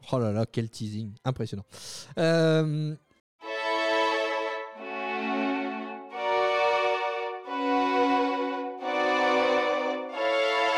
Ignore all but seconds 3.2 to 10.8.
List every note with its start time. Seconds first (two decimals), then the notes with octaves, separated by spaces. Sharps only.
3.44 E4 A4 C#5 E5
4.78 A3 C#4 F#4
6.13 F#4 A#4 D5
7.48 C#4 F#4 B4
8.81 C4 D#4 F#4 B4 D5
10.16 E4 A4 C#5 F5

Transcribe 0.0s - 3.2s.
Oh là là, quel teasing, impressionnant. Euh,